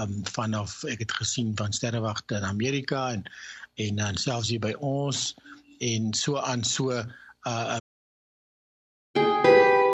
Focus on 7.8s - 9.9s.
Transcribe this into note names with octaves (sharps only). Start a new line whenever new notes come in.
G#4 G5
G4 B4